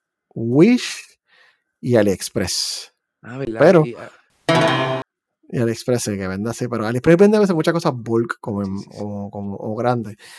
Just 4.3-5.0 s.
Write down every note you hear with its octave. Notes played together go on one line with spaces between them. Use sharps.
E3
B2
A2
C3